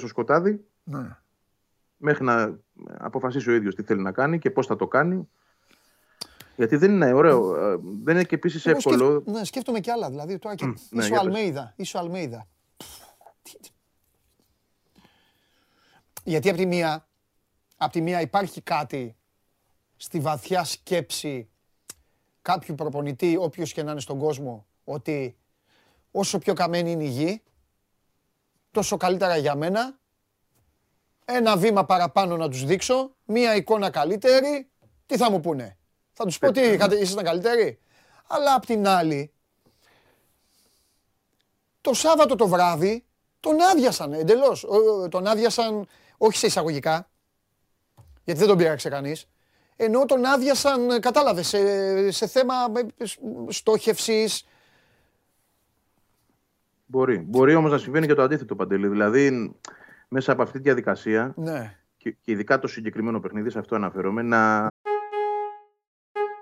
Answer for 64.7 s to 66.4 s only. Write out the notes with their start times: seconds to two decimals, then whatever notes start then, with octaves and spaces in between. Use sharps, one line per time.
64.86 G#4
65.12 G#4
66.16 G#4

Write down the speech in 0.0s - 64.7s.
στο σκοτάδι. Ναι μέχρι να αποφασίσει ο ίδιος τι θέλει να κάνει και πώς θα το κάνει. Γιατί δεν είναι ωραίο. Ε, δεν είναι και επίσης εύκολο. Ναι, σκέφτομαι κι άλλα. Δηλαδή τώρα και. Mm, είσαι ο Αλμέιδα. Είσαι ο Αλμέιδα. Γιατί από τη μία, από τη μία υπάρχει κάτι στη βαθιά σκέψη κάποιου προπονητή, όποιος και να είναι στον κόσμο, ότι όσο πιο καμένη είναι η γη, τόσο καλύτερα για μένα, ένα βήμα παραπάνω να τους δείξω, μία εικόνα καλύτερη, τι θα μου πούνε; Θα τους πω τι, ήσασταν καλύτεροι; Αλλά απ' την άλλη, το Σάββατο το βράδυ τον άδειασαν εντελώς. Τον άδειασαν, όχι σε εισαγωγικά, γιατί δεν τον πήραξε κανείς, ενώ τον άδειασαν, κατάλαβες, σε, σε θέμα στόχευσης. Μπορεί. Μπορεί όμως να συμβαίνει και το αντίθετο, Παντελή. Δηλαδή, μέσα από αυτή τη διαδικασία, ναι. και, ειδικά το συγκεκριμένο παιχνίδι, σε αυτό αναφέρομαι, να,